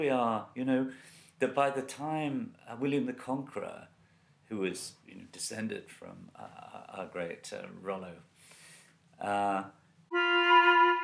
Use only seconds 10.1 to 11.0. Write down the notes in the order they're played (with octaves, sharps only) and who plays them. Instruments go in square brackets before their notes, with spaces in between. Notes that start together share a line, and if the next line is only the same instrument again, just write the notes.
[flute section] F4 B5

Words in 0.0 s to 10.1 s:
we are, you know, that by the time uh, William the Conqueror who was you know, descended from uh, our great uh, Rollo, uh,